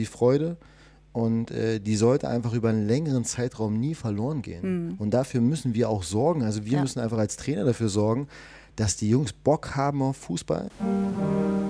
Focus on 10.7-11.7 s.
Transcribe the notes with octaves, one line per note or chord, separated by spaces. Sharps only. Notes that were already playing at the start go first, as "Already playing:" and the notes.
G2 G3 A#3
F#2 D#3 G3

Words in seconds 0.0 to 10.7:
die Freude und äh, die sollte einfach über einen längeren Zeitraum nie verloren gehen. Mhm. Und dafür müssen wir auch sorgen, also wir ja. müssen einfach als Trainer dafür sorgen, dass die Jungs Bock haben auf Fußball.